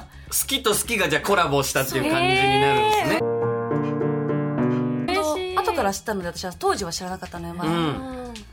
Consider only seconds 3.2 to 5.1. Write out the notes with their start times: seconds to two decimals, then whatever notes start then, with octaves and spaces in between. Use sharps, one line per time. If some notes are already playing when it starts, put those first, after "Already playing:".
Already playing: A#2 A#3 D4
3.42 A#2
3.71 D3
4.01 D3
4.29 D3
4.58 B2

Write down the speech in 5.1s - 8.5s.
嬉しい本当後から知ったので、私は当時は知らなかったのよ、まだ。うん。